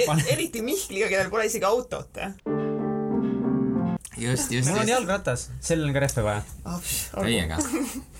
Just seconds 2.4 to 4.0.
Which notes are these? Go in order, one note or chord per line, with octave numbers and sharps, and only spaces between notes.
D3 A3 D4 G4
D3 A3 D4 G4
D2 C3 G3 A#3
D2 C3 G3 A#3
A2 F3